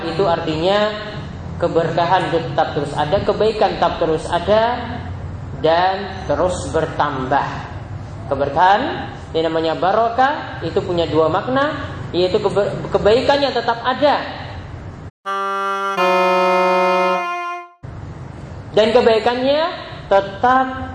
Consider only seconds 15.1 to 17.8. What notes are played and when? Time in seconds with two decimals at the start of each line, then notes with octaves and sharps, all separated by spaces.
15.26 G3
15.97 F#3 F4